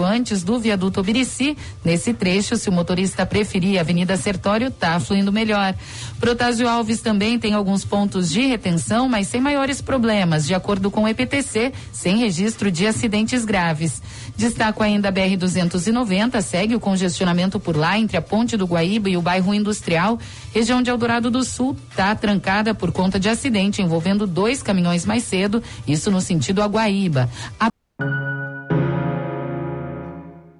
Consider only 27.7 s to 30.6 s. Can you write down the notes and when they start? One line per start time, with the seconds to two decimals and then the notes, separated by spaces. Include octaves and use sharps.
27.99 C#3 F#6
28.70 E2 C#3 F3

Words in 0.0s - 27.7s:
antes do viaduto Obirici. Nesse trecho, se o motorista preferir a Avenida Sertório, tá fluindo melhor. Protásio Alves também tem alguns pontos de retenção, mas sem maiores problemas, de acordo com o EPTC, sem registro de acidentes graves. Destaco ainda a BR-290, segue o congestionamento por lá entre a Ponte do Guaíba e o bairro Industrial. Região de Eldorado do Sul está trancada por conta de acidente envolvendo dois caminhões mais cedo, isso no sentido a Guaíba. A